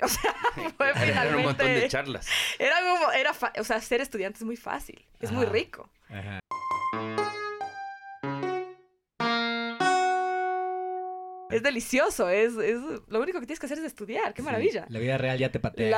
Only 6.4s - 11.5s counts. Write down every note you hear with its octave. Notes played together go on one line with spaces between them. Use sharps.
C6
C6
A2
G#4
G5
C#3
F#4
A#3
F#4